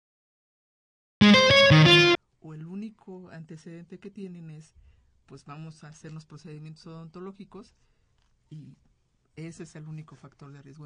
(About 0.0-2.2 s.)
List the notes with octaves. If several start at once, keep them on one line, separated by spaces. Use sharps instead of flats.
G#3
C5
C#5
D#3
F4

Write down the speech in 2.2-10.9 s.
o el único antecedente que tienen es, pues vamos a hacer los procedimientos odontológicos y ese es el único factor de riesgo.